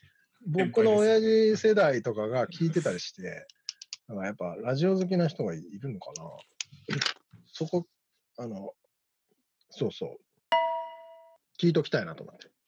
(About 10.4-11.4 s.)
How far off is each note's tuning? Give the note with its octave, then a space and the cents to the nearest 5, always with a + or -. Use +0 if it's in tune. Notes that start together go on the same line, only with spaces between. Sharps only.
E5 +0 A#5 +40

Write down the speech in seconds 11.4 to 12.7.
聞いときたいなと思って。